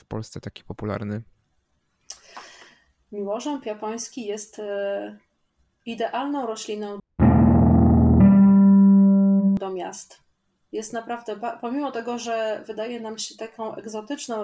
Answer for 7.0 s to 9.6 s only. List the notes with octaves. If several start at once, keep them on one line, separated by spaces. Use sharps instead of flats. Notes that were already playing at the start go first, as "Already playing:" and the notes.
E2 B2 G#3 A#3
G3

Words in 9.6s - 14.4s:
do miast. Jest naprawdę, pomimo tego, że wydaje nam się taką egzotyczną